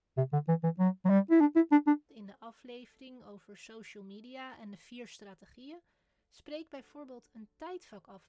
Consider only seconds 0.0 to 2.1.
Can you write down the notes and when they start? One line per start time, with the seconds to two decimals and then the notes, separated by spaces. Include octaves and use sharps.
0.17 C3
0.33 D3
0.49 E3
0.64 E3
0.79 F#3
1.05 F#3
1.10 G3
1.31 E4
1.40 D4
1.56 E4
1.72 D4
1.87 D4